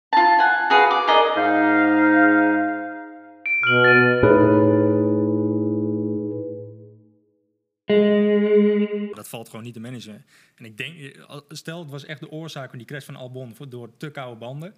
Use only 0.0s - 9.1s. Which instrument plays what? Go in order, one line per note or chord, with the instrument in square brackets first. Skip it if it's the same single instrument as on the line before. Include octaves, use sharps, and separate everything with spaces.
[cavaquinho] F4 A5
F#5 G#5
F#4 G#4 B4 F5
D6
G#4 A#4 D5 D#5
[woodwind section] G#2 D#4 F5
[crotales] D7
[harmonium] B2 [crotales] F6 F#7
[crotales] A6 D#7
[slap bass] A2 [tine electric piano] D#4 G#4 B4
[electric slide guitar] G#3